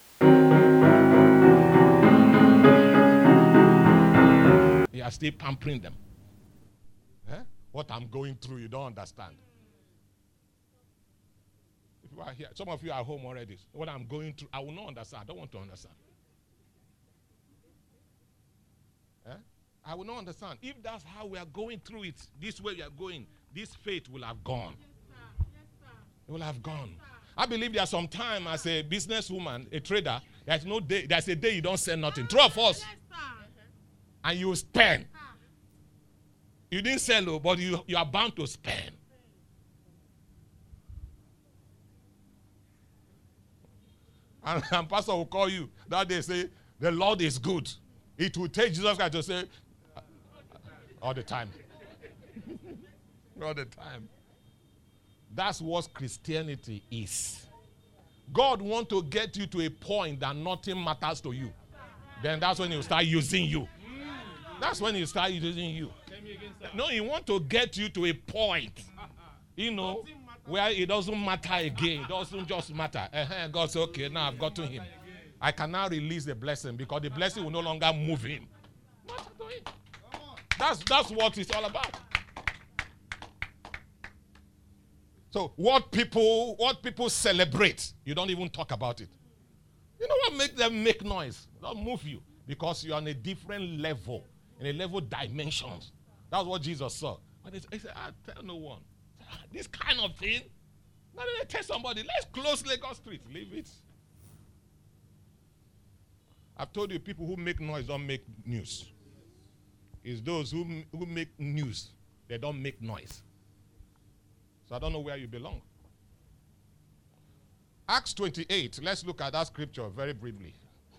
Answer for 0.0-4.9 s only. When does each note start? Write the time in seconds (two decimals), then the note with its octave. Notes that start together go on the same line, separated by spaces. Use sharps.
0.21 D#3 F#3 C4
0.51 D#3 F#3 C4
0.82 G#2 D#3 F#3 C4 E4
1.11 G#2 D#3 F#3 C4 E4
1.42 E2 C3 E3 C4 F#4
1.72 E2 C3 E3 C4 F#4
2.03 A2 G#3 C4
2.33 A2 G#3 C4
2.63 C#3 G#3 C#4 G#4
2.94 C#3 G#3 C#4 G#4
3.24 C3 E3 G#3 D#4 F#4
3.54 C3 E3 G#3 D#4 F#4
3.84 C2 C3 E3 G#3 C4
4.14 C2 C3 E3 G#3 C4
4.44 D#2 C#3 F#3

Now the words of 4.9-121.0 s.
He are still pampering them. Eh? What I'm going through, you don't understand. If you are here, some of you are home already. What I'm going through, I will not understand. I don't want to understand. Eh? I will not understand. If that's how we are going through it, this way we are going, this faith will have gone. Yes, sir. Yes, sir. It will have gone. I believe there's some time as a businesswoman, a trader, there's no day, there's a day you don't sell nothing. True of us. And you spend. You didn't sell, oh, but you, you are bound to spend. And, and pastor will call you that day say, the Lord is good. It will take Jesus Christ to say, all the time. all the time. That's what Christianity is. God want to get you to a point that nothing matters to you. Then that's when He start using you. That's when He start using you. No, He want to get you to a point, you know, where it doesn't matter again. It doesn't just matter. Uh-huh. God says, okay, now I've got to Him. I can now release the blessing because the blessing will no longer move Him. That's, that's what it's all about. So what people what people celebrate, you don't even talk about it. You know what make them make noise? Don't move you because you're on a different level, in a level dimensions. That's what Jesus saw. But he said, I ah, tell no one. Ah, this kind of thing. Now they tell somebody, let's close Lagos Street. Leave it. I've told you people who make noise don't make news. It's those who, who make news, they don't make noise. So I don't know where you belong. Acts 28, let's look at that scripture very briefly.